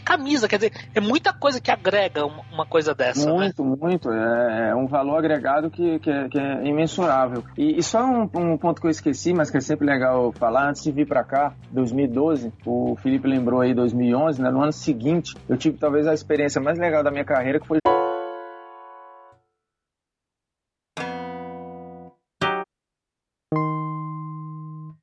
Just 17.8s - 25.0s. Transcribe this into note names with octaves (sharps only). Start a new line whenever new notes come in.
F4 A4 B4 C#5 F#5 B5
F2 B3
F#3 D#4 G4
D#3 C6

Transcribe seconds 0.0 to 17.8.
camisa. Quer dizer, é muita coisa que agrega uma, coisa dessa, né? Muito, muito. É, é um valor agregado que, que, é, que é imensurável. E, e só um, um ponto que eu esqueci, mas que é sempre legal falar, antes de vir para cá, 2012, o Felipe lembrou aí 2011, né? No ano seguinte, eu tive talvez a experiência mais legal da minha carreira, que foi